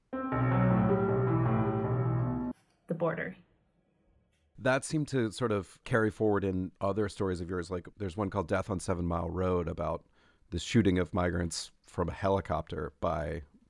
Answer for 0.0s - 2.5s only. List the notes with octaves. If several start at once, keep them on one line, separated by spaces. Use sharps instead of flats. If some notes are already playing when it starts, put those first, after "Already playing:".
C4
B1
F#3
A2
G3
B1
E3
A2
G3
B1
E3
B2